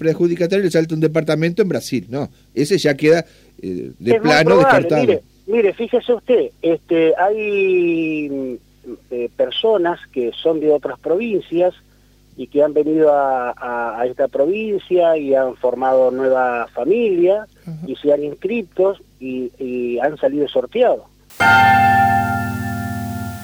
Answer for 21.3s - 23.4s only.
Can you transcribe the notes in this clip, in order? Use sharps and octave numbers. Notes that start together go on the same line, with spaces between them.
F2 G#2 B2 F5 G5 A5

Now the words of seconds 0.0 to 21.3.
preadjudicatario le salte un departamento en Brasil, no, ese ya queda eh, de plano descartado. Mire, mire, fíjese usted, este, hay mm, eh, personas que son de otras provincias y que han venido a, esta provincia y han formado nueva familia y se han inscrito y, han salido sorteados.